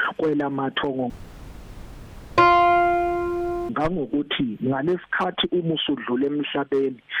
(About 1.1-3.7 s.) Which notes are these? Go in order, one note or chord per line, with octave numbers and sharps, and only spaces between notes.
F4